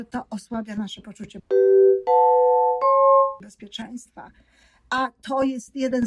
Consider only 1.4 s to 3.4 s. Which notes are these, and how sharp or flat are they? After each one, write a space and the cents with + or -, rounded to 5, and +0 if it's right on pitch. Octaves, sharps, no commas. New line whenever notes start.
G4 -20 B4 +0
B4 +20 F#5 -30 A5 +0
C#5 -25 A5 -40 C6 +35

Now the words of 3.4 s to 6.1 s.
bezpieczeństwa. A to jest jeden